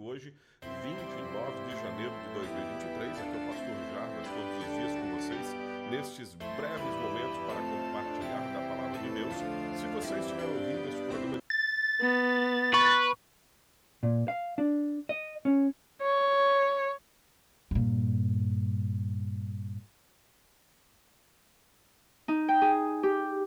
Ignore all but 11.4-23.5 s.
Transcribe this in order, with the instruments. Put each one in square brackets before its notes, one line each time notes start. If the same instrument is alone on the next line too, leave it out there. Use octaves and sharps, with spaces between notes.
[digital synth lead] A6
[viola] B3
[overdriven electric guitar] B4 [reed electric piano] C#6
[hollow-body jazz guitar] A#2
F5
D4
D#5
C#4
[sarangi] C#5
[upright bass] G2 A#2
[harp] D#4
G5
G#4
G4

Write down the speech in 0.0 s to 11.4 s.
hoje, 29 de janeiro de 2023. Aqui é o Pastor Jardas, nestes breves momentos para compartilhar da palavra de Deus. Se você estiver ouvindo este programa